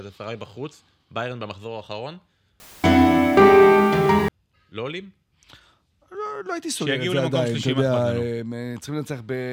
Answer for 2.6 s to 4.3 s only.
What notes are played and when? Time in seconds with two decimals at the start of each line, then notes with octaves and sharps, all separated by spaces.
2.84 C4 D4 E4 F#5
3.37 G#3 G4 A4
3.92 D2 E3
4.09 G#3 A#5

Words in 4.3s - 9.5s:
לא עולים? לא, לא הייתי סוגר את זה עדיין, אתה יודע, אה, צריכים לנצח